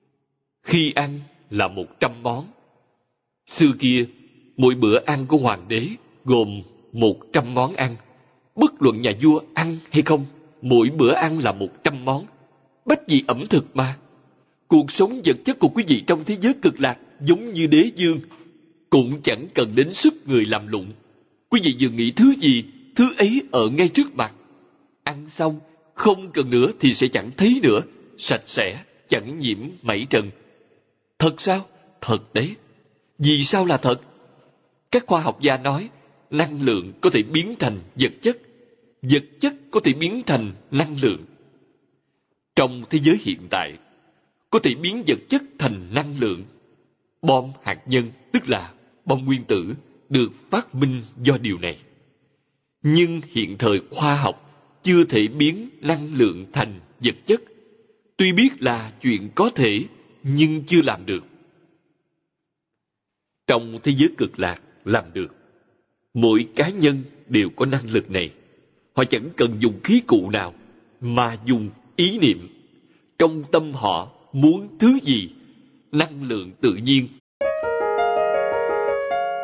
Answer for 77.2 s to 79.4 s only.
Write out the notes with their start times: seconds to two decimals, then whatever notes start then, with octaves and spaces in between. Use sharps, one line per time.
77.41 C#5
77.44 D#5
77.63 A#4
77.80 G#4
77.98 F5
78.16 D#5
78.34 C#5
78.52 A#4
78.69 G#4
78.88 C#5
79.11 F5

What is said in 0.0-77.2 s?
Khi ăn là một trăm món. Xưa kia, mỗi bữa ăn của hoàng đế gồm một trăm món ăn. Bất luận nhà vua ăn hay không, mỗi bữa ăn là một trăm món. Bách gì ẩm thực mà. Cuộc sống vật chất của quý vị trong thế giới cực lạc giống như đế dương, cũng chẳng cần đến sức người làm lụng. Quý vị vừa nghĩ thứ gì, thứ ấy ở ngay trước mặt. Ăn xong, không cần nữa thì sẽ chẳng thấy nữa, sạch sẽ, chẳng nhiễm mảy trần. Thật sao? Thật đấy. Vì sao là thật? Các khoa học gia nói, năng lượng có thể biến thành vật chất, vật chất có thể biến thành năng lượng. Trong thế giới hiện tại, có thể biến vật chất thành năng lượng. Bom hạt nhân, tức là bom nguyên tử, được phát minh do điều này. Nhưng hiện thời khoa học chưa thể biến năng lượng thành vật chất. Tuy biết là chuyện có thể, nhưng chưa làm được. Trong thế giới cực lạc, làm được. Mỗi cá nhân đều có năng lực này. Họ chẳng cần dùng khí cụ nào, mà dùng ý niệm. Trong tâm họ muốn thứ gì, năng lượng tự nhiên